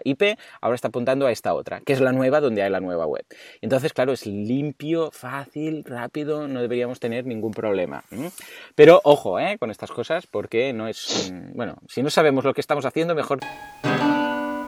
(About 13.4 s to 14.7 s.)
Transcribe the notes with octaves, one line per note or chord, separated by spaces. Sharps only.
G#5
D3 D#3 G3 G#3 B3 C4
B3 D4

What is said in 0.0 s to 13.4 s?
IP, ahora está apuntando a esta otra, que es la nueva donde hay la nueva web. Entonces, claro, es limpio, fácil, rápido, no deberíamos tener ningún problema. Pero ojo ¿eh? con estas cosas, porque no es, bueno, si no sabemos lo que estamos haciendo, mejor